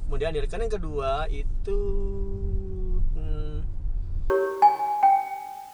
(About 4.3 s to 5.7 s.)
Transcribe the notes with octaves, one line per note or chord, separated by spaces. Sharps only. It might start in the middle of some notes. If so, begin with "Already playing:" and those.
Already playing: E4 G4 A#4 C#5
G#5
G5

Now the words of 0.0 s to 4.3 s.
Kemudian di rekening kedua itu hmm,